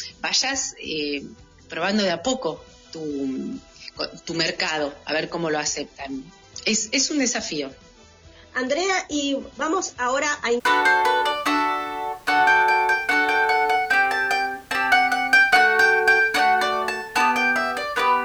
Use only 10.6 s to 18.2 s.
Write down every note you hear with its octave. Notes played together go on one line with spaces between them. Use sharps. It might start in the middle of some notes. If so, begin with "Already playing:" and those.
D4 F#4 A4 B4
C5
B4
D5
D4 F#4 A4 E5
D4 F#4 A4 F#5
G5
G5
G5
D4 F#4 A4 F#5
G5
F#5
F#5
C4 G4 G5
A5
G5
C4 G4 A5
F#5
F#5
G5
A3 D4 F#4 F#5
G5
G5
A3 D4 F#4 F#5
D5
A5
B3 E4 G4 A5
G5
E5
D5
B3 E4 G4 B4